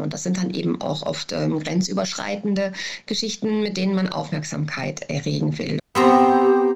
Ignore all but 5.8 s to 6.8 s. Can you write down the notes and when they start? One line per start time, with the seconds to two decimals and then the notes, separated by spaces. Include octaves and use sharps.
5.95 B3 C4 G4 A#5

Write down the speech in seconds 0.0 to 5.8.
Und das sind dann eben auch oft ähm, grenzüberschreitende Geschichten, mit denen man Aufmerksamkeit erregen will.